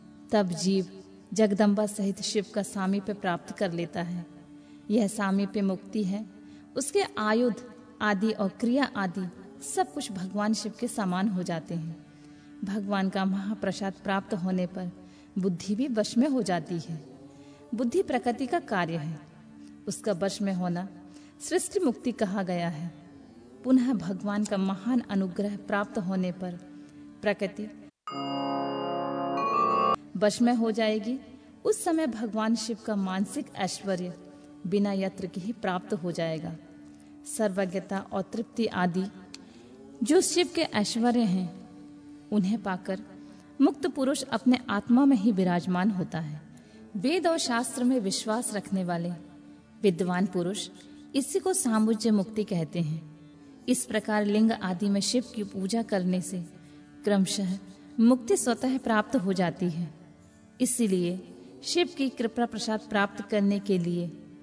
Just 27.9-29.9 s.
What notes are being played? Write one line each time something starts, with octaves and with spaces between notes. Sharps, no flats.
C#3 F3 G#3 D#6
A#2 F#3 A3 C4 F4 C#6
D6
D#6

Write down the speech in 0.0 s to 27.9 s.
तब जीव जगदम्बा सहित शिव का सामीप्य प्राप्त कर लेता है। यह सामीप्य मुक्ति है। उसके आयुध आदि और क्रिया आदि सब कुछ भगवान शिव के समान हो जाते हैं। भगवान का महाप्रसाद प्राप्त होने पर बुद्धि भी वश में हो जाती है। बुद्धि प्रकृति का कार्य है। उसका वश में होना सृष्टि मुक्ति कहा गया है। पुनः भगवान का महान अनुग्रह प्राप्त होने पर प्रकृति